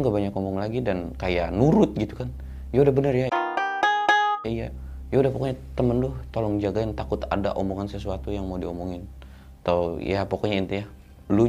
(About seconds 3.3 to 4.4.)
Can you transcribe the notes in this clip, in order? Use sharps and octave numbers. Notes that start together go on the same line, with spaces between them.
D#3 B3 F4
G4
G#4
G#4